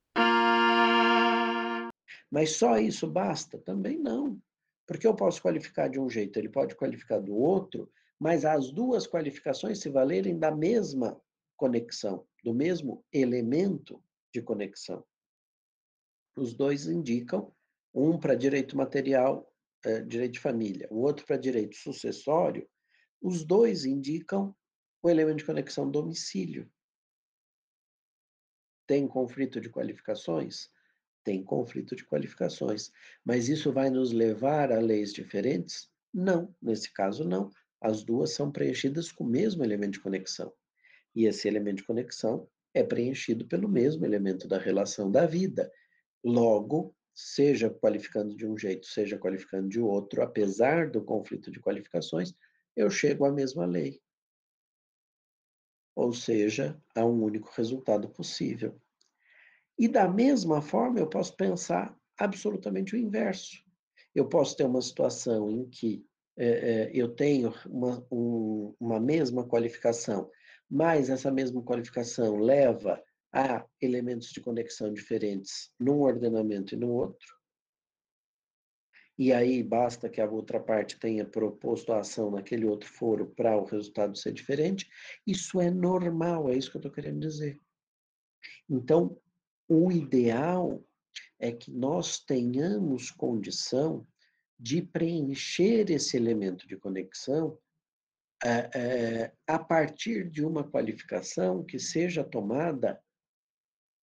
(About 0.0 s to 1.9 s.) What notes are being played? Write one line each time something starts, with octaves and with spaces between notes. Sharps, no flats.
A#3 F4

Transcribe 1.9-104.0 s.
Mas só isso basta? Também não. Porque eu posso qualificar de um jeito, ele pode qualificar do outro, mas as duas qualificações se valerem da mesma conexão, do mesmo elemento de conexão. Os dois indicam, um para direito material, é, direito de família, o outro para direito sucessório, os dois indicam o elemento de conexão domicílio. Tem conflito de qualificações? Tem conflito de qualificações. Mas isso vai nos levar a leis diferentes? Não, nesse caso não. As duas são preenchidas com o mesmo elemento de conexão. E esse elemento de conexão é preenchido pelo mesmo elemento da relação da vida. Logo, seja qualificando de um jeito, seja qualificando de outro, apesar do conflito de qualificações, eu chego à mesma lei. Ou seja, há um único resultado possível. E da mesma forma, eu posso pensar absolutamente o inverso. Eu posso ter uma situação em que é, é, eu tenho uma, um, uma mesma qualificação, mas essa mesma qualificação leva a elementos de conexão diferentes num ordenamento e no outro. E aí basta que a outra parte tenha proposto a ação naquele outro foro para o resultado ser diferente. Isso é normal, é isso que eu estou querendo dizer. Então, o ideal é que nós tenhamos condição de preencher esse elemento de conexão é, é, a partir de uma qualificação que seja tomada